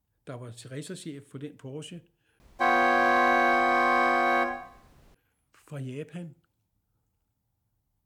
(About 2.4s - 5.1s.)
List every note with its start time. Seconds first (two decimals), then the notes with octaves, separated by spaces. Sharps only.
2.60 B3 F4 C#5 G5